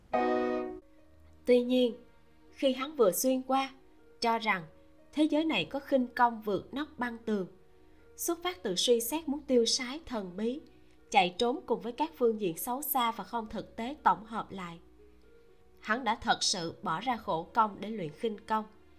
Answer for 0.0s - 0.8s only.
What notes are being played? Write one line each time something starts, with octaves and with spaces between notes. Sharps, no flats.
B3 D#4 F#4 C5 D#5 F#5 G#5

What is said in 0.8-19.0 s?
Tuy nhiên, khi hắn vừa xuyên qua, cho rằng thế giới này có khinh công vượt nóc băng tường, xuất phát từ suy xét muốn tiêu sái thần bí, chạy trốn cùng với các phương diện xấu xa và không thực tế tổng hợp lại, hắn đã thật sự bỏ ra khổ công để luyện khinh công.